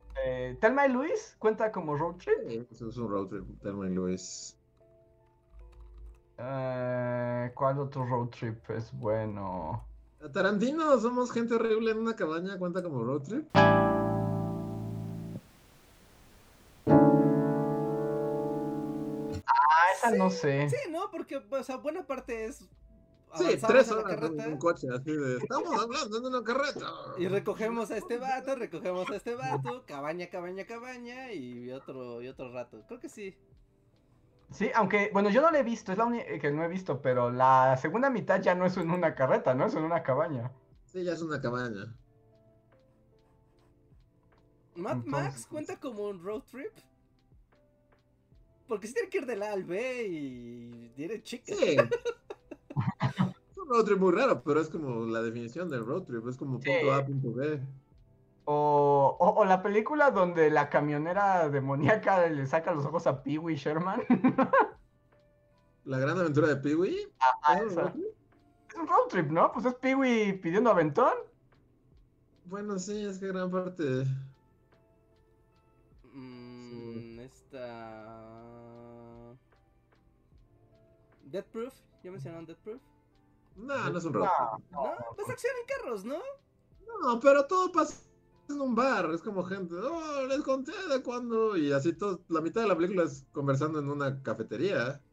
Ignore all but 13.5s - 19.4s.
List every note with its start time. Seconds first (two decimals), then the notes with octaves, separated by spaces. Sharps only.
13.55 A1 G3 D4 E4 G4 G#5
16.87 D3 D#3 A3 C#4 D4 E4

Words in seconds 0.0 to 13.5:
Eh, Telma y Luis cuenta como road trip. Sí, eso es un road trip, Thelma y Luis. Eh, ¿Cuál otro road trip es bueno? Tarantino, somos gente horrible en una cabaña, cuenta como road trip.